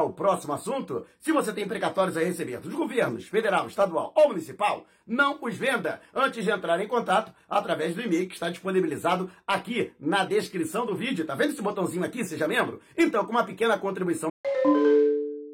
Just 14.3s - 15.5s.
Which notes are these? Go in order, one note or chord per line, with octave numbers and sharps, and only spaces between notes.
C#5
C5
D4
A4
A4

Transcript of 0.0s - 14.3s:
o próximo assunto, se você tem precatórios a receber dos governos federal, estadual ou municipal, não os venda antes de entrar em contato através do e-mail que está disponibilizado aqui na descrição do vídeo. Tá vendo esse botãozinho aqui, seja membro? Então, com uma pequena contribuição